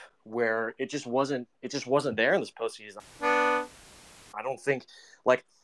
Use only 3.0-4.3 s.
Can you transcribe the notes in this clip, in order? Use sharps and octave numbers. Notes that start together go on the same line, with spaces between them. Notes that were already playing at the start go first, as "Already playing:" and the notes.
B3 D4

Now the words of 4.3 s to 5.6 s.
I don't think like